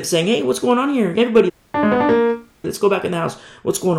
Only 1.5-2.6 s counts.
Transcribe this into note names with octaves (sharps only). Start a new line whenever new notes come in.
D4
G#3
B3
D4
A#3